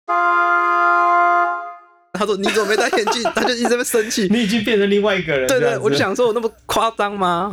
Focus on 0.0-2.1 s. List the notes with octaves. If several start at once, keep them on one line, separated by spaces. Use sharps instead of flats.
F4 G#4 F5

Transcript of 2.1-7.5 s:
他说：“你怎么没戴眼镜？” 他就一直在生气。你已经变成另外一个人。对对，这样子我就想说，我那么夸张吗？